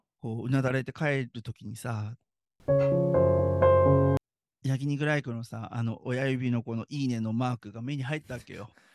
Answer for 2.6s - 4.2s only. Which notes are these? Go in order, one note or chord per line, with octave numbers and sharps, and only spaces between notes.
C#3 C#5
F3
F#2 C5
F#2
F#2 C5
C#3